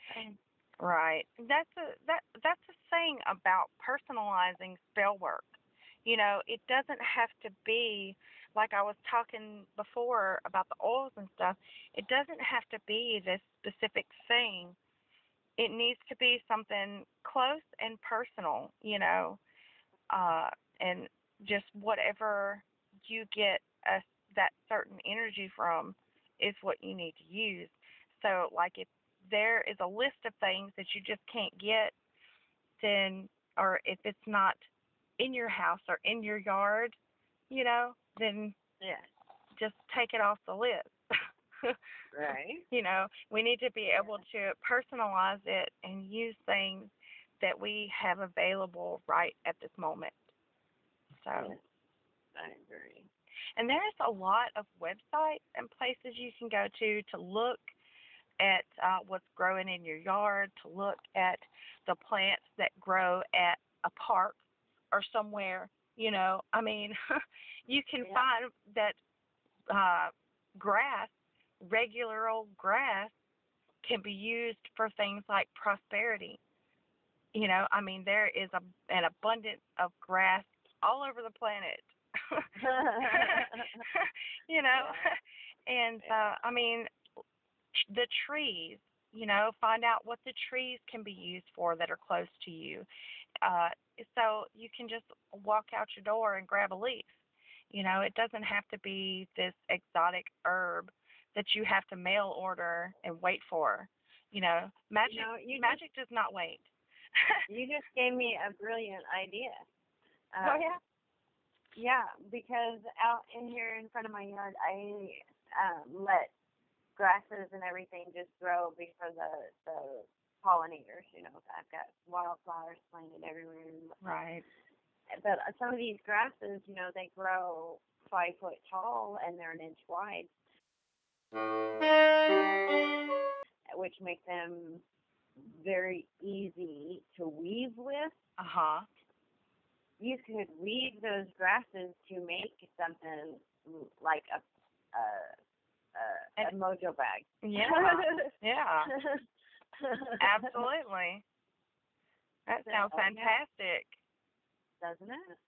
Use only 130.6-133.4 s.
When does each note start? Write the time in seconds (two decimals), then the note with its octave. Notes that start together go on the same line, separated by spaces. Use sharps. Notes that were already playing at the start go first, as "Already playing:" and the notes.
131.33 A2
131.80 D#4
132.28 G3
132.67 D4
133.08 C#5